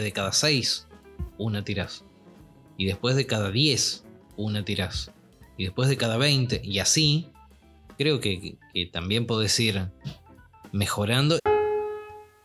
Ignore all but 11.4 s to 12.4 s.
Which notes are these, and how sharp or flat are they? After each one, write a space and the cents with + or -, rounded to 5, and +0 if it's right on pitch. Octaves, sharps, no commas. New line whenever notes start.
G#4 +25